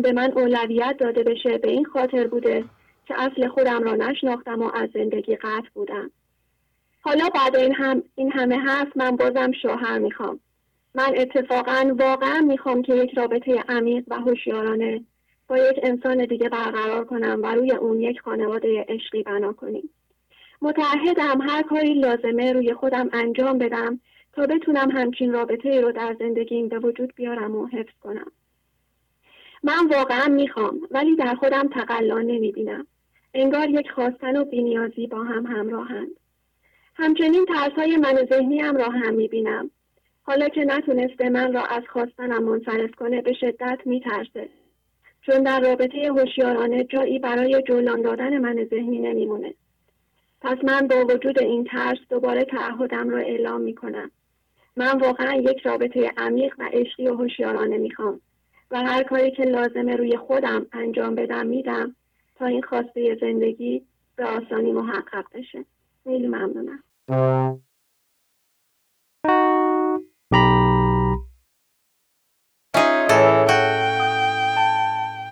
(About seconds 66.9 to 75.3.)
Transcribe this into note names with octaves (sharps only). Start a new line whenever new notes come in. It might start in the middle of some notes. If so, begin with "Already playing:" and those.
C3
D#4 F#4
B1 G4 A#5 B5
C#4 D#4 F4 G#4 D#5 E5
A2 E3 G#4 A4 C#5
F#4 G5
D#6 G6
A5